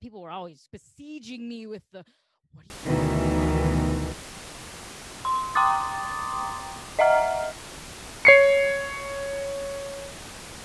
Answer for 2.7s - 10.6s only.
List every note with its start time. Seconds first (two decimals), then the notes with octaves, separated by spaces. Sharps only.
2.85 D2 B2 D#3 E3
5.25 C6
5.55 G5 A#5 C6 D6 D#6 A6
6.99 D#5 E5 F#5 A#5 F6
8.25 C#5 C7 C#7